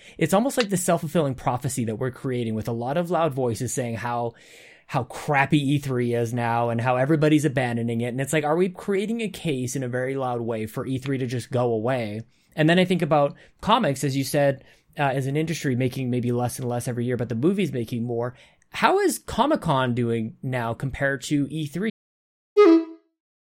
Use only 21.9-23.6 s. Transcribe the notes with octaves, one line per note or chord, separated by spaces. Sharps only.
G#4
E4